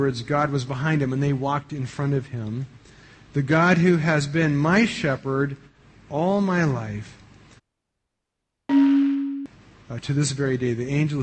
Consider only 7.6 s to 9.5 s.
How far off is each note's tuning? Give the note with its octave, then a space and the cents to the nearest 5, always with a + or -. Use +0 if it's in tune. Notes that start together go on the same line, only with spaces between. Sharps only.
C#4 +5